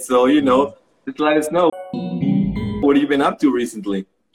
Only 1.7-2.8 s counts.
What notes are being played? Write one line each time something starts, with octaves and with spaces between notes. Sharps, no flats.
C#5 F#5
F3 F#3 A#3 B3
C#3 E3 G3 G#3
G#1
F#2 A#2 G#3 B5 C7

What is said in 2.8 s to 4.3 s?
What have you been up to recently?